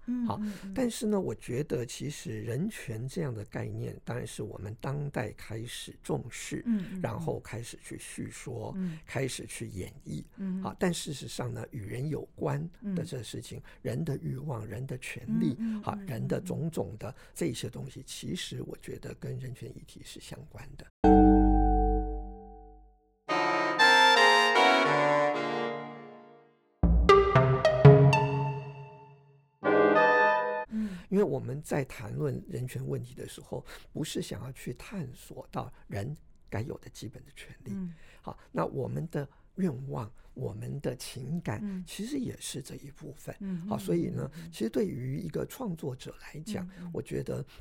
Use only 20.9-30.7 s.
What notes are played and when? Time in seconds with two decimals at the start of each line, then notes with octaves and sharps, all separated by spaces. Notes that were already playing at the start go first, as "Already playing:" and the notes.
21.04 G1 G3 D#4 A4 F#5 G5
23.29 D3 F3 F#3 D#4 E4
23.78 C4 A#4 A5
24.16 A#3 G#4 C5 A#5
24.55 B3 C#4 E4 F#4 A#4
24.85 D3
25.34 A#2 D3 G#3 A#3
26.83 A#1
27.09 G4
27.35 C3
27.65 D#5
27.85 C#3
28.13 A5
29.63 G#2 E3 G#3 D4 G4 C5
29.95 B4 D#5 A5